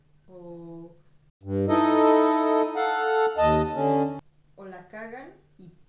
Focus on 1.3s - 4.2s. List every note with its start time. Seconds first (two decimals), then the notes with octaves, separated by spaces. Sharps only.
1.43 G2
1.69 D#4 E4 A4 D#5
2.76 A4 F5 F#5
3.38 D#2 D#5 A5
3.75 D3 C#4